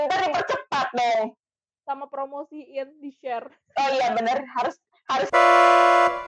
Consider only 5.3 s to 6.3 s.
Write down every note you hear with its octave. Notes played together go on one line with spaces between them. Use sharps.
F4 B4 C#5 D5 E5 F5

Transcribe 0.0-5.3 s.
ntar dipercepat dong. Sama promosiin di share. Oh iya bener. Harus harus